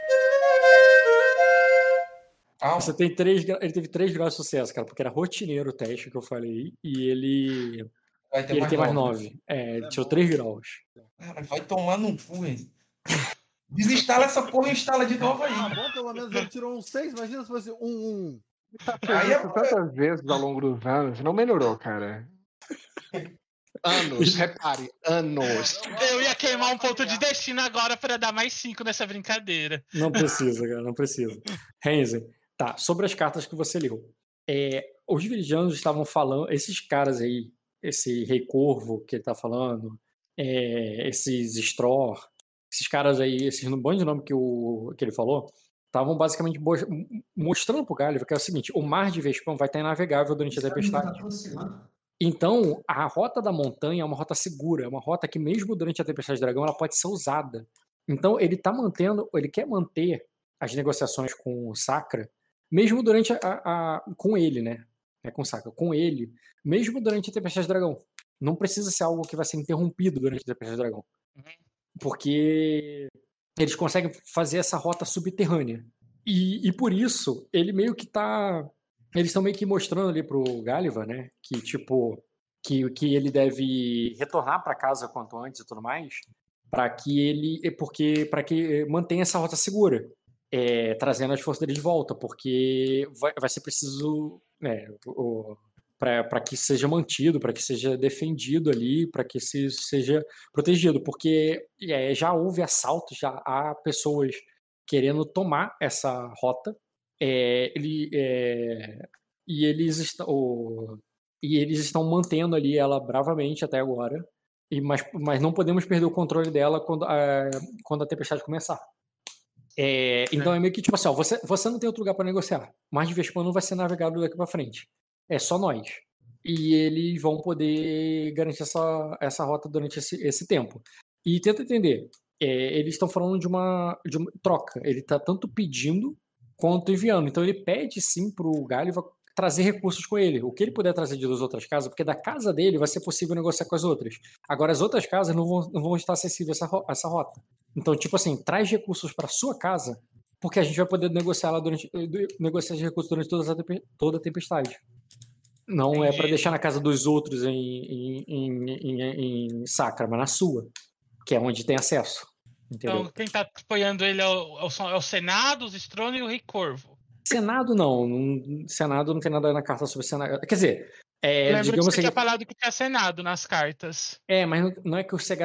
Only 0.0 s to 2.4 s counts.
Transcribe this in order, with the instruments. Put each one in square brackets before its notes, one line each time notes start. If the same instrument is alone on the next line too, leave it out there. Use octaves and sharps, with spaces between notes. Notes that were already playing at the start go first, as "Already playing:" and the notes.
Already playing: [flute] D#5
[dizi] C5
C5
C#5
[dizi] C#5 [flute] F5
[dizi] C5 [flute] F#5
[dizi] C5 [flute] F5
[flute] D#5
[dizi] A#4
C5
[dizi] C5 [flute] F5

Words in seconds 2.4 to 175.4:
Calma. Você tem três. Ele teve três graus de sucesso, cara, porque era rotineiro o teste que eu falei. E ele Vai ter e ele tem mais 9. É, ele é tirou 3 graus. Cara, vai tomar no cu, hein? Desinstala essa porra e instala de novo aí. Ah, bom, pelo menos ele tirou um 6, imagina se fosse um 1. Aí é tantas vezes ao longo dos anos, não melhorou, cara. Anos, repare, anos. Eu ia queimar um ponto de destino agora para dar mais 5 nessa brincadeira. Não precisa, cara, não precisa. Renzen, tá, sobre as cartas que você leu. É, os viridianos estavam falando, esses caras aí, esse Rei Corvo que ele tá falando, é, esses Stror, esses caras aí, esses no bando de nome que, o, que ele falou, estavam basicamente mostrando pro Gallifrey que é o seguinte: o mar de Vespão vai estar inavegável durante a tempestade. Então, a rota da montanha é uma rota segura, é uma rota que mesmo durante a tempestade do dragão ela pode ser usada. Então, ele tá mantendo, ele quer manter as negociações com o Sacra, mesmo durante a, a, a com ele, né? é, com Saka, com ele, mesmo durante a Tempestade Dragão. Não precisa ser algo que vai ser interrompido durante a Tempestade Dragão. Uhum. Porque eles conseguem fazer essa rota subterrânea. E, e por isso, ele meio que tá. Eles estão meio que mostrando ali pro Galiva, né? Que, tipo, que, que ele deve retornar para casa quanto antes e tudo mais, para que ele. Porque. para que mantenha essa rota segura. É, trazendo as forças dele de volta, porque vai, vai ser preciso né, para que seja mantido, para que seja defendido ali, para que se, seja protegido, porque é, já houve assaltos, já há pessoas querendo tomar essa rota, é, ele, é, e eles estão e eles estão mantendo ali ela bravamente até agora, e, mas, mas não podemos perder o controle dela quando a, quando a tempestade começar. É, então é. é meio que tipo assim, ó, você, você não tem outro lugar para negociar. Mas de Vespan não vai ser navegado daqui para frente. É só nós. E eles vão poder garantir essa, essa rota durante esse, esse tempo. E tenta entender. É, eles estão falando de uma, de uma troca. Ele tá tanto pedindo quanto enviando. Então ele pede sim pro Gáliva trazer recursos com ele. O que ele puder trazer de duas outras casas, porque da casa dele vai ser possível negociar com as outras. Agora, as outras casas não vão, não vão estar acessíveis a essa, essa rota. Então, tipo assim, traz recursos para sua casa, porque a gente vai poder negociar lá durante negociar de recursos durante toda a, toda a tempestade. Não é Entendi. para deixar na casa dos outros em, em, em, em, em Sacra, mas na sua, que é onde tem acesso. Entendeu? Então, quem tá apoiando ele é o, é o- é o Senado, os Strone e o Rei Corvo. Senado não, não- Senado não tem nada na carta sobre Senado. Quer dizer, é, Lembra que você assim, tinha falado que tinha Senado nas cartas. É, mas não- é que o,